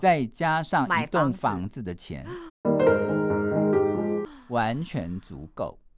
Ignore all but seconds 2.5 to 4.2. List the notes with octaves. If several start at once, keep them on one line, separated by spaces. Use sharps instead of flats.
D#3 G3 A#3
C5
G#2 A#4
D#3 G#3
G#2
D#3 G#3
G#2 G4
F3 G#3